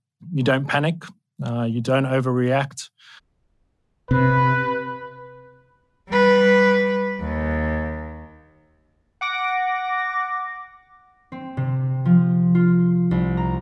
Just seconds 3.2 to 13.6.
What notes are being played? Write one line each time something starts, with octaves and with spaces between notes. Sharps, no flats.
C3 B4
G3 B4
D#2
F#5 D6 A#6
C4
C3
F3
F4
C2
A#5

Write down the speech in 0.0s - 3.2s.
you don't panic, uh, you don't overreact.